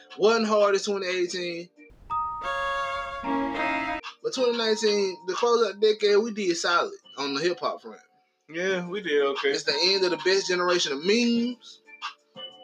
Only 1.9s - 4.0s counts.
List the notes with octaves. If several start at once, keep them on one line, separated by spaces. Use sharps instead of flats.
A#5 D#6
C#5 F5
A#3 C#4 E4 A#5
D#4 E4 F5